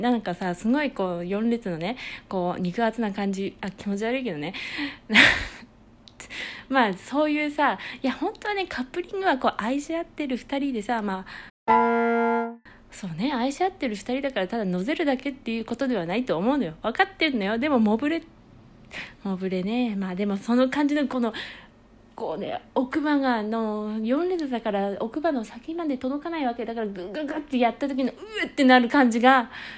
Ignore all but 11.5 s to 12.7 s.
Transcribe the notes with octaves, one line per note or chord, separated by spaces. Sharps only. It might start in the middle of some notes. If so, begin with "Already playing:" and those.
A#3 A5 B5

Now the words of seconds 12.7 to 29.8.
そうね愛し合ってる2人だからただのぜるだけっていうことではないと思うのよ。分かってるのよ。でもモブレモブレね。まあでもその感じのこの こうね奥歯があの4列だから奥歯の先まで届かないわけだからグッグッグってやった時のうーってなる感じが